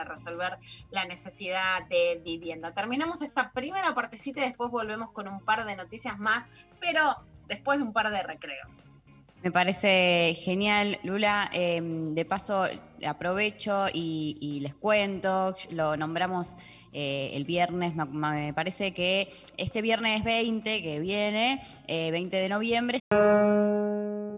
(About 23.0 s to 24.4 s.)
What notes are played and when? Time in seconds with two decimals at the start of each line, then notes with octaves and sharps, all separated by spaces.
23.11 G#3